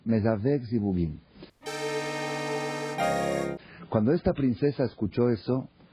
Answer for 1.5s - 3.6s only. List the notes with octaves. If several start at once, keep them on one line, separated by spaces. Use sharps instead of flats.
D3 B3 D#4 A4 G5
C#2 F3 C#5 D#5 F5 G5 A#6